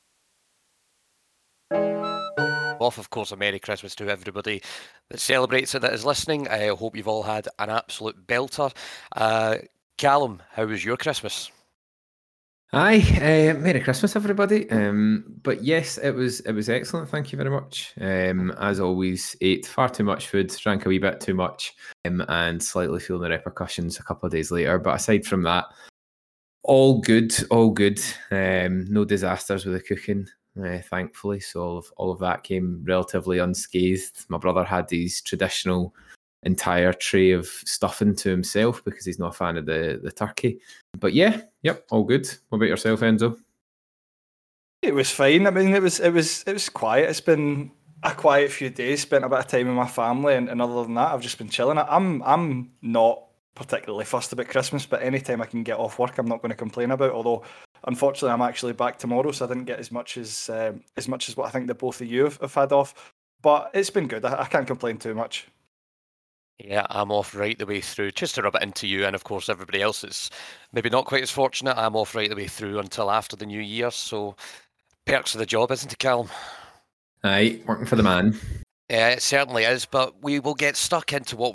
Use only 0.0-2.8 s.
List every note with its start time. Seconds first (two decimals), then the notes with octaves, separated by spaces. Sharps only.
1.71 E3 G#3 D5 G5
2.02 E6
2.37 D3 A#4 F#6